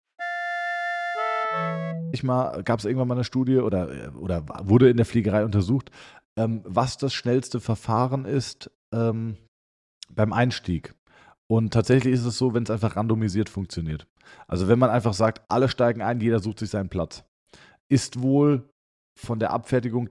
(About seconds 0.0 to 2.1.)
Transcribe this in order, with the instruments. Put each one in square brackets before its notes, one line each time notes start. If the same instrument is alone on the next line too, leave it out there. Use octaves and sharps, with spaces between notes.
[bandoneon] F5 [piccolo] A6
[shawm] A4 [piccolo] E5
[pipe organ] E3 [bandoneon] C#5